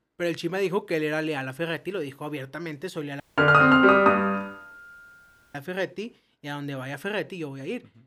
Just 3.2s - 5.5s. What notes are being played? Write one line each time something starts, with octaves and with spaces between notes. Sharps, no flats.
D3 F6
F6
D#6
C4
F6
G3
D#6
G2 D#6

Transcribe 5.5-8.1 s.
a Ferretti, y a donde vaya Ferretti yo voy a ir.